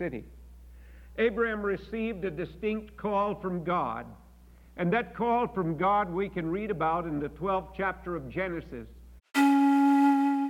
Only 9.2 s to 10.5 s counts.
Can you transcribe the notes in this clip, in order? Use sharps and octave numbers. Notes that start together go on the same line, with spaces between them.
C#4